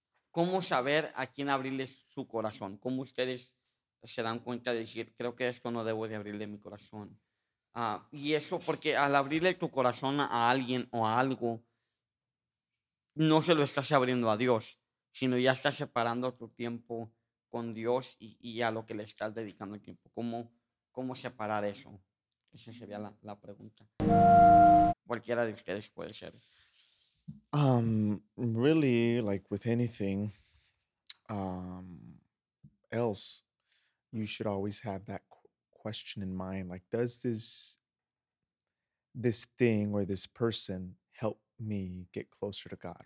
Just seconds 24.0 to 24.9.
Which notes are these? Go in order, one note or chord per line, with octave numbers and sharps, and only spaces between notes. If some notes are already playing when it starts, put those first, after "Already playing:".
Already playing: G#1 G#2 D#3 F#3 A#3
F5